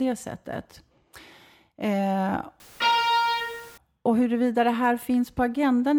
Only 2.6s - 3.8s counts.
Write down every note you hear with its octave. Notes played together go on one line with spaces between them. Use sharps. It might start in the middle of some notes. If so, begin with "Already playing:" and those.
A#4 A#5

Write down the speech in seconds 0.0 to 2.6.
det sättet. Eh,